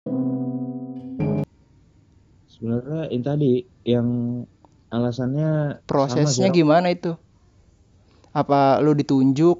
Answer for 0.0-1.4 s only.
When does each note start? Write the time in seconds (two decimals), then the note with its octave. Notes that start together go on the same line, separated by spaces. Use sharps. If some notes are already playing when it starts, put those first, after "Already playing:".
0.06 C3 B3
1.19 G1 D3 G#3 D7